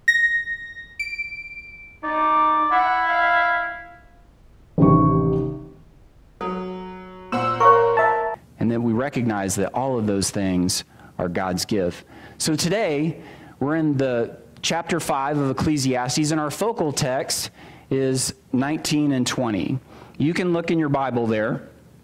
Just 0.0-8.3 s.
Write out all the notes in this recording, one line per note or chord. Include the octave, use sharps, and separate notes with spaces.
A#6
D7
D#4 D5
E4 F#5
F5
A1 C3 D#3 G4 C#6
F#3 A4
A#2 C5 F#5 C6 E6
A#4 C#5 F5 C#6
E5 A5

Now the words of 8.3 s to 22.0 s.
and that we recognize that all of those things are God's gift. So today, we're in the chapter 5 of Ecclesiastes, and our focal text is 19 and 20. You can look in your Bible there,